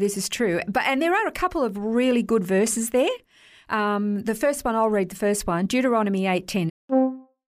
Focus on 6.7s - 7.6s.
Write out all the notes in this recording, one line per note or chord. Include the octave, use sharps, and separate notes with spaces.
C4